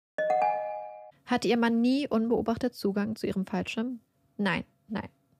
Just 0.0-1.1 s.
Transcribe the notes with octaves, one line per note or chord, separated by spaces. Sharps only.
D#5
F#5
G#5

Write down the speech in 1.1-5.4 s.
Hatte ihr Mann nie unbeobachtet Zugang zu ihrem Fallschirm? Nein, nein.